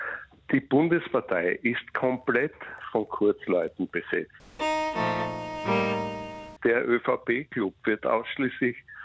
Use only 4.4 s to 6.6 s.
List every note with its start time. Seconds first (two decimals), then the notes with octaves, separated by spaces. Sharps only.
4.59 D#4
4.94 A#2 F3 A3 D#4
5.64 A2 G3 A#3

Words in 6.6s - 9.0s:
Der ÖVP-Club wird ausschließlich